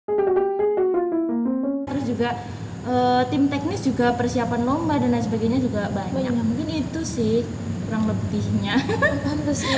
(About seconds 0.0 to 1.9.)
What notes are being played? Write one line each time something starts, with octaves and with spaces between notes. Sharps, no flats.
G#4
G4
F#4
G4
G#4
F#4
F4
E4
A#3
C4
C#4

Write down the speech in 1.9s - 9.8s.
terus juga eh, tim teknis juga persiapan lomba dan lain sebagainya juga banyak, Banyak. mungkin itu sih kurang lebihnya Pantes mau